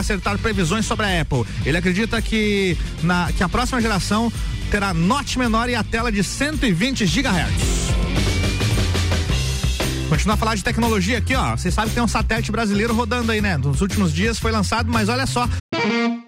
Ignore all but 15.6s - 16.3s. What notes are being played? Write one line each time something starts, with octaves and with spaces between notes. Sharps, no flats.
E4
A#4
G#3
A#3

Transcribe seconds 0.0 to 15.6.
acertar previsões sobre a Apple. Ele acredita que, na, que a próxima geração terá note menor e a tela de 120 GHz. Continuar a falar de tecnologia aqui, ó. Vocês sabem que tem um satélite brasileiro rodando aí, né? Nos últimos dias foi lançado, mas olha só,